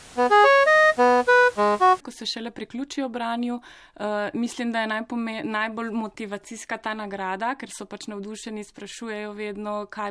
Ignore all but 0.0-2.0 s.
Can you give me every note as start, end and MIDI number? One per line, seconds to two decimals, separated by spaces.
0.17 0.27 59
0.31 0.44 68
0.44 0.63 73
0.67 0.90 75
0.98 1.20 59
1.28 1.47 71
1.58 1.74 56
1.81 1.93 66